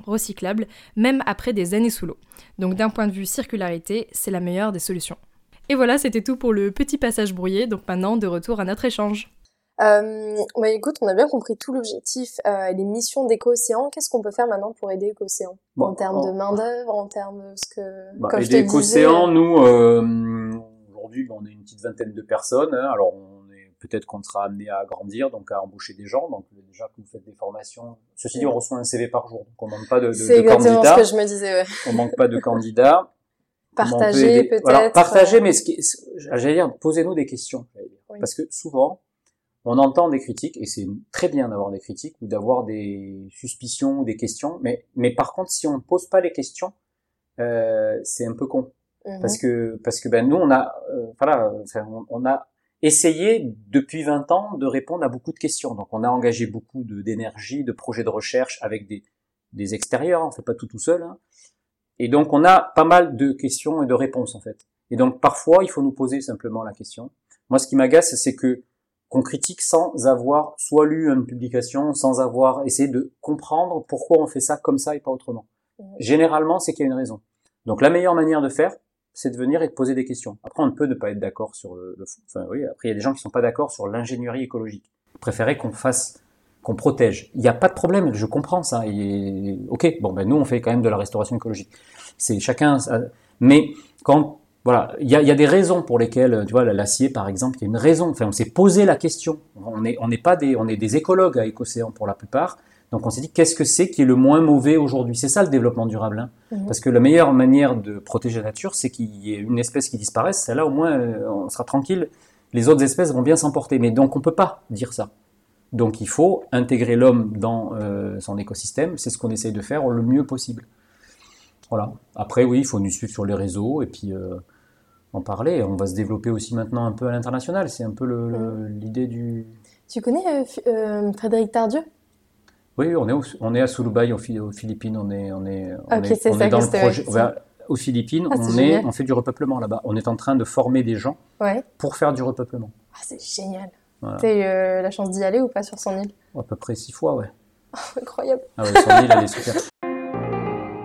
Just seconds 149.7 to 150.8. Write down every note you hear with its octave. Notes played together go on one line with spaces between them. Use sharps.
C4 F4
A#1 G4
G#4
G4
G#2 G#4